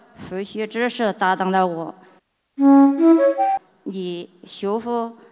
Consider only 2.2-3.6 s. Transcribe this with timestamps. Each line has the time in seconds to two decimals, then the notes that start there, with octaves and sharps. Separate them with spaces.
2.58 C#4
2.98 E4
3.18 C#5
3.38 G5